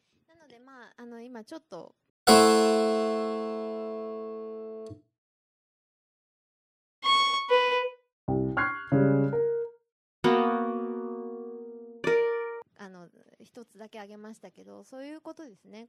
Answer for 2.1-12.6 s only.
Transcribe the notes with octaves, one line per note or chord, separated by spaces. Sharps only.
A3 E4 C5 E5 F#5
C#6
B4
C2
C#6 F6 F#6 G#6 C7
C#3 G3 G#3
A#4
A#3 B3 F#4
A#4 D5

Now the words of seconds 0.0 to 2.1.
なので、まあ、あの今ちょっと